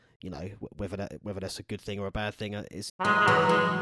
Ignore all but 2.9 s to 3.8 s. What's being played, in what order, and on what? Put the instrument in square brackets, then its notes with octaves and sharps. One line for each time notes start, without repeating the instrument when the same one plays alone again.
[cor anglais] F#3
[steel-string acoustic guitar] E3 [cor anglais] G#3
[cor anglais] G#3
[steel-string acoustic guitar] E3 [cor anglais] F#3
[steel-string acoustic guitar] F#3 [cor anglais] G#3